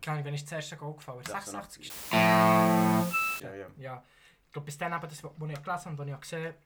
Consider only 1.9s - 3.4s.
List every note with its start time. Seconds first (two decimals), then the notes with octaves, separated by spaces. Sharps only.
2.13 A2 F3
3.11 E6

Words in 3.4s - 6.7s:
ja, ja. Ich glaube, bis dann eben, das, was ich gelesen habe und was ich gesehen habe,